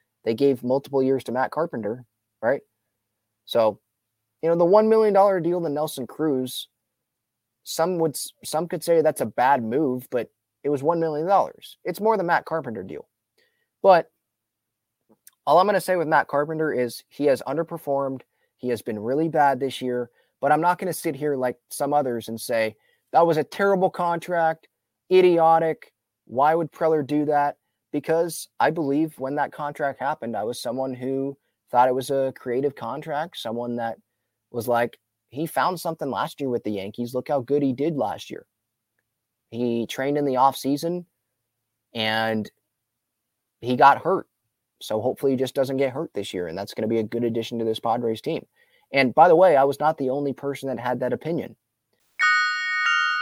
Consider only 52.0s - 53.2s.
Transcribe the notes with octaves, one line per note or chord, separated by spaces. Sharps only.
D#6 F#6 A#6 C#7
F6 A#6 F7